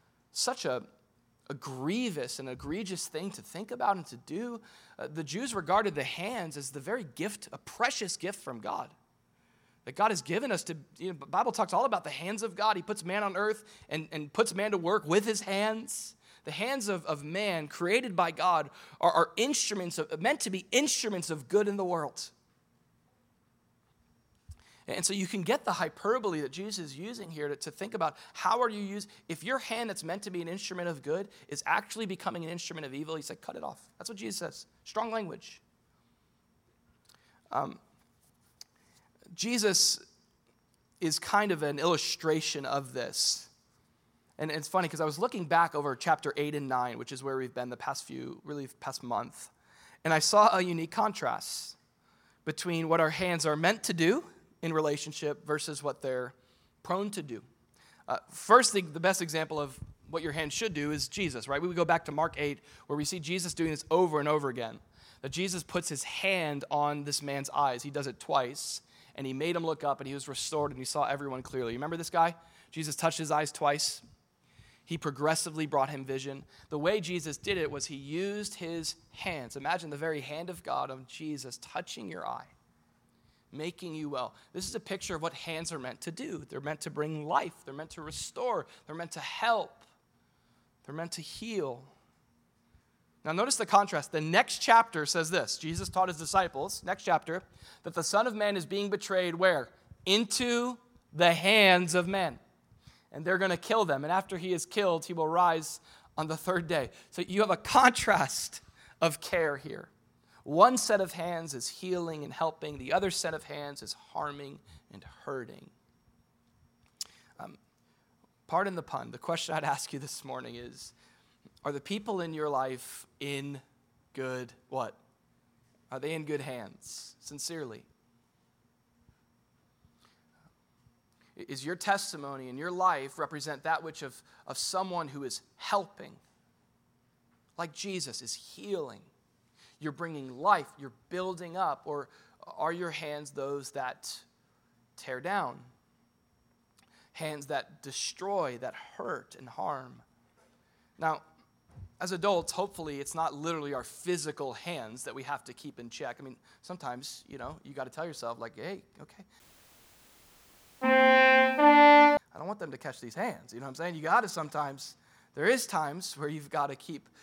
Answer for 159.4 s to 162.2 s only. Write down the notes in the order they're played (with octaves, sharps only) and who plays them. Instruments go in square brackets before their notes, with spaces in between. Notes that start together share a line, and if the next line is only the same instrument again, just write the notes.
[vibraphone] A#3 [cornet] C4
[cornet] D4